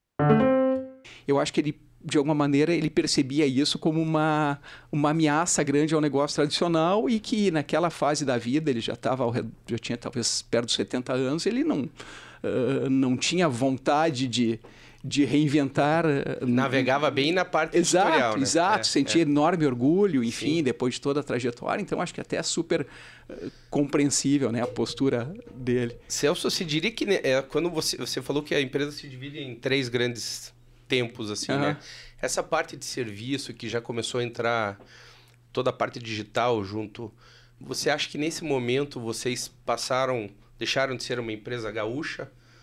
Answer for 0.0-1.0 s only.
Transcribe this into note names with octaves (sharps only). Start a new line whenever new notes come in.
D3
A3
C4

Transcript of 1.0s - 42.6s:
Eu acho que ele de alguma maneira ele percebia isso como uma, uma ameaça grande ao negócio tradicional e que naquela fase da vida ele já estava já tinha talvez perto dos 70 anos ele não uh, não tinha vontade de, de reinventar navegava bem na parte exato editorial, né? exato é, sentia é. enorme orgulho enfim Sim. depois de toda a trajetória então acho que até é super uh, compreensível né a postura dele Celso se diria que né, é, quando você você falou que a empresa se divide em três grandes tempos, assim, uhum. né? Essa parte de serviço que já começou a entrar toda a parte digital junto, você acha que nesse momento vocês passaram, deixaram de ser uma empresa gaúcha,